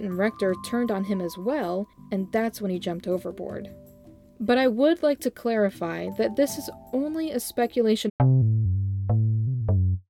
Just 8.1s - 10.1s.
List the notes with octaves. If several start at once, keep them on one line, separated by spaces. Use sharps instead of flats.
C3
A2
F#2
G2
A2
C3
B2
A2
G2
F#2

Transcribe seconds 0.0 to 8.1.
and Rector turned on him as well, and that's when he jumped overboard. But I would like to clarify that this is only a speculation